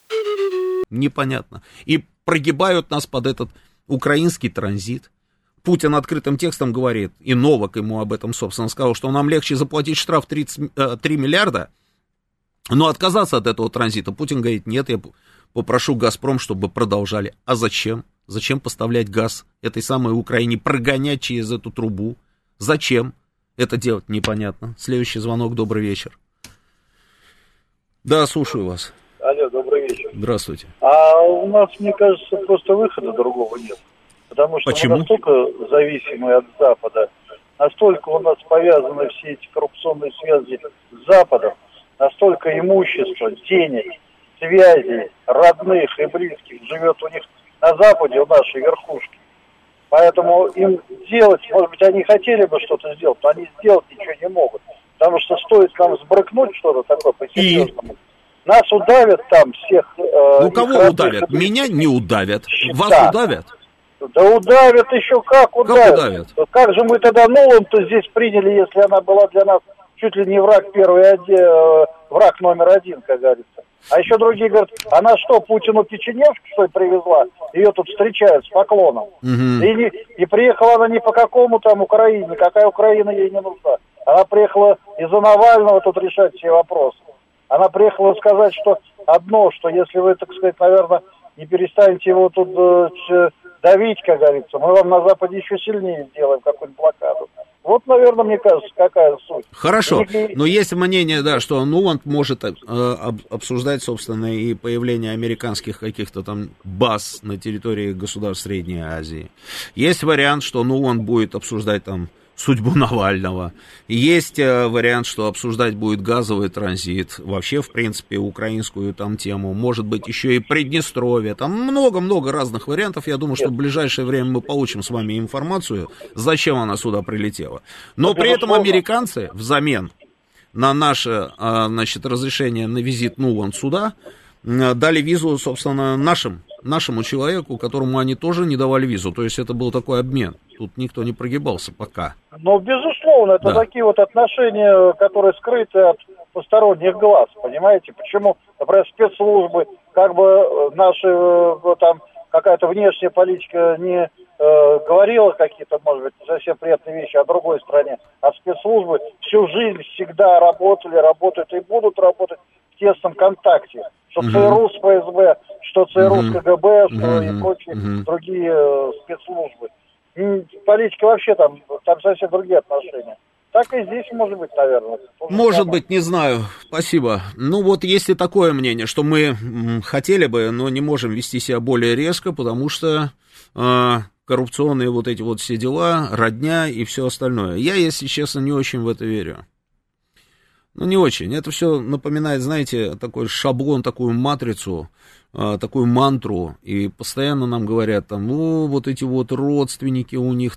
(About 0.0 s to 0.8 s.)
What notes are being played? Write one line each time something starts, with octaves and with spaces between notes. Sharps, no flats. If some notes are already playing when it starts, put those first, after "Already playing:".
A4
G#4
G4
F#4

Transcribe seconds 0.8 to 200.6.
Непонятно. И прогибают нас под этот украинский транзит. Путин открытым текстом говорит, и Новак ему об этом, собственно, сказал, что нам легче заплатить штраф 30, 3 э, миллиарда, но отказаться от этого транзита. Путин говорит, нет, я попрошу «Газпром», чтобы продолжали. А зачем? Зачем поставлять газ этой самой Украине, прогонять через эту трубу? Зачем это делать? Непонятно. Следующий звонок, добрый вечер. Да, слушаю вас. Вечер. Здравствуйте. А у нас, мне кажется, просто выхода другого нет. Потому что Почему? мы настолько зависимы от Запада, настолько у нас повязаны все эти коррупционные связи с Западом, настолько имущества, денег, связей, родных и близких живет у них на Западе, у нашей верхушки. Поэтому им делать, может быть, они хотели бы что-то сделать, но они сделать ничего не могут. Потому что стоит нам сбрыкнуть что-то такое по-серьезному, нас удавят там всех. Э, ну, кого удавят? И... Меня не удавят. Вас да. удавят? Да удавят еще как удавят. Как удавят? Как же мы тогда Нулан-то здесь приняли, если она была для нас чуть ли не враг первый, э, враг номер один, как говорится. А еще другие говорят, она что, Путину печеневку, что ли, привезла? Ее тут встречают с поклоном. Угу. И, не, и приехала она не по какому там Украине, какая Украина ей не нужна. Она приехала из-за Навального тут решать все вопросы. Она приехала сказать, что одно, что если вы, так сказать, наверное, не перестанете его тут э, давить, как говорится, мы вам на Западе еще сильнее сделаем какую-нибудь блокаду. Вот, наверное, мне кажется, какая суть. Хорошо, но есть мнение, да, что Нуланд может э, обсуждать, собственно, и появление американских каких-то там баз на территории государств Средней Азии. Есть вариант, что Нуланд будет обсуждать там судьбу Навального. Есть э, вариант, что обсуждать будет газовый транзит, вообще, в принципе, украинскую там тему, может быть, еще и Приднестровье, там много-много разных вариантов, я думаю, что в ближайшее время мы получим с вами информацию, зачем она сюда прилетела. Но при этом американцы взамен на наше, а, значит, разрешение на визит Нуланд сюда, дали визу, собственно, нашим нашему человеку, которому они тоже не давали визу. То есть это был такой обмен. Тут никто не прогибался пока. Ну, безусловно, это да. такие вот отношения, которые скрыты от посторонних глаз, понимаете? Почему, например, спецслужбы, как бы э, наши э, там какая-то внешняя политика не э, говорила какие-то, может быть, совсем приятные вещи о другой стране, а спецслужбы всю жизнь всегда работали, работают и будут работать в тесном контакте что угу. ЦРУ с ФСБ, что ЦРУ угу. с КГБ, что угу. и прочие угу. другие э, спецслужбы. И политика вообще там, там совсем другие отношения. Так и здесь может быть, наверное. Может быть, не знаю. Спасибо. Ну вот, если такое мнение, что мы хотели бы, но не можем вести себя более резко, потому что э, коррупционные вот эти вот все дела, родня и все остальное. Я, если честно, не очень в это верю. Ну, не очень. Это все напоминает, знаете, такой шаблон, такую матрицу, а, такую мантру, и постоянно нам говорят там, ну, вот эти вот родственники у них